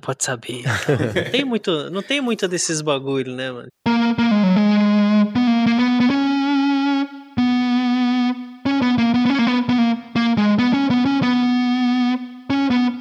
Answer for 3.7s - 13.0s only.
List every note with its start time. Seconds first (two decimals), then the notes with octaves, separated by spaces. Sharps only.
3.86 A#3
4.18 A#3
4.31 G#3
4.43 F#3
4.56 G#3
5.36 B3
5.47 A#3
5.66 A#3
5.79 B3
6.00 B3
6.10 C#4
7.38 B3
8.66 C#4
8.82 B3
8.98 A#3
9.14 B3
9.26 B3
9.30 C#4
9.39 A#3
9.47 B3
9.69 B3
9.78 A#3
10.16 A#3
10.37 G#3
10.59 B3
10.73 C#4
10.91 B3
11.05 C#4
11.22 B3
12.50 C#4
12.71 B3